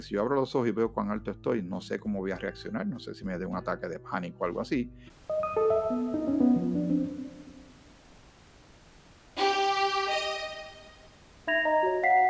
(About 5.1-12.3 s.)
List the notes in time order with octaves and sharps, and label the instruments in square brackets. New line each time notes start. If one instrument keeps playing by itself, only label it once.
[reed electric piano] D#5
D#6
A4
E5
B3
D#4
C#4
B3
F3
D4
C4
[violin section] G4
D#5
[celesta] D#4 E5 B5 G#6 A#6 F7
D#5 A#5
F#4 C#5
F5 F#5 B6 C7